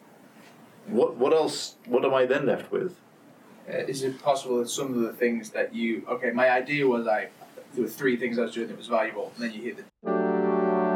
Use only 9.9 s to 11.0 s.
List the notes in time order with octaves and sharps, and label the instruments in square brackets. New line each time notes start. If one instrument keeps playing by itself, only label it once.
[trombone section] F#3 A3 [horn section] G3 D4 G4